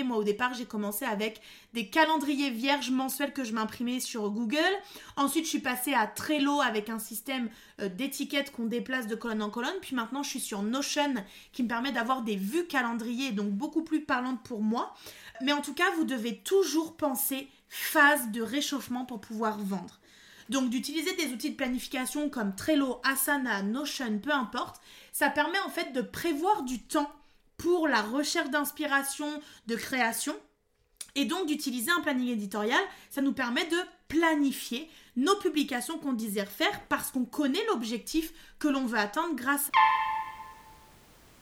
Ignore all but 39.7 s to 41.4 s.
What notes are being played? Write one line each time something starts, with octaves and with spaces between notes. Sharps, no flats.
A5 C6